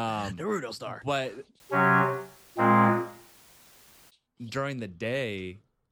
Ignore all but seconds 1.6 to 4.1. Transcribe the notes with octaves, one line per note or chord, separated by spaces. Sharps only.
C3 F#3 C#4
A#2 G#3 C4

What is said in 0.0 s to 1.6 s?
Um, Naruto star. but